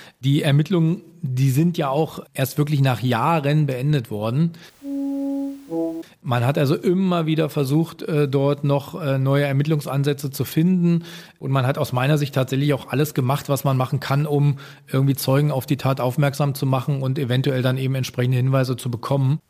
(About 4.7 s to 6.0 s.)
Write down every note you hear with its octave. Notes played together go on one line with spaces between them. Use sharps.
C#4
E3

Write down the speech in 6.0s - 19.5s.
Man hat also immer wieder versucht, äh, dort noch äh, neue Ermittlungsansätze zu finden. Und man hat aus meiner Sicht tatsächlich auch alles gemacht, was man machen kann, um irgendwie Zeugen auf die Tat aufmerksam zu machen und eventuell dann eben entsprechende Hinweise zu bekommen.